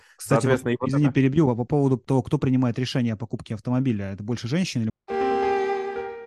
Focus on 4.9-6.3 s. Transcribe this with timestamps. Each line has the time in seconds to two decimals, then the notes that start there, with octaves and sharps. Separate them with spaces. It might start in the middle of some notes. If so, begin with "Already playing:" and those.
5.10 A#3 G4
5.21 C4
5.31 A#3
5.42 G#4
5.96 A#4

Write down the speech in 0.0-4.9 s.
Кстати, вот, извини, это... перебью, а по поводу того, кто принимает решение о покупке автомобиля, это больше женщины или